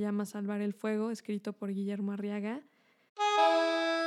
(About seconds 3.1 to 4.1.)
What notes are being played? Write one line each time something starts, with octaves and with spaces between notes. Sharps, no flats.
G#4
E4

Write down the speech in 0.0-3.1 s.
llama Salvar el Fuego, escrito por Guillermo Arriaga.